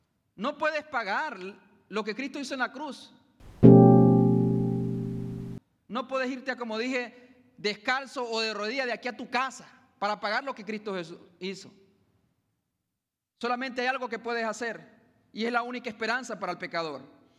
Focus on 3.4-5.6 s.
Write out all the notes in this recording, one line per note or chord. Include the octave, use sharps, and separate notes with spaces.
B2 F3 A3 C#4 G4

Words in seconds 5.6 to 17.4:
No puedes irte, como dije, descalzo o de rodilla de aquí a tu casa para pagar lo que Cristo hizo. Solamente hay algo que puedes hacer y es la única esperanza para el pecador.